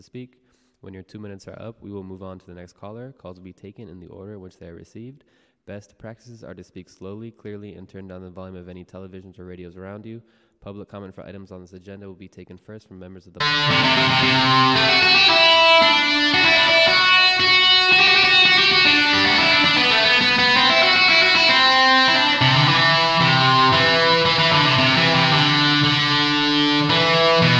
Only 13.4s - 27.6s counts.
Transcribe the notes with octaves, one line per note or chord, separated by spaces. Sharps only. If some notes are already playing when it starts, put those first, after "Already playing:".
Already playing: D3
C3
C3
C3
C3
C3
A3
F#4
F#4
G4
E4
D4
F#4
E4
D4
E4
F#4
F#4
F#4
G4
F#4
G4
F#4
F#4
G4
F#4
D4
G4
F#4
E4
D4
D4
B3
A3
B3
B3
B3
C4
E4
F#4
F#4
E4
F#4
E4
C4
E4
D4
C3
D3
E3
C3
E3
E3
E3
D3
C3
C3
E3
C3
D3
D3
E3
B2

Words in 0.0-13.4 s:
speak. When your two minutes are up, we will move on to the next caller. Calls will be taken in the order in which they are received. Best practices are to speak slowly, clearly, and turn down the volume of any televisions or radios around you. Public comment for items on this agenda will be taken first from members of the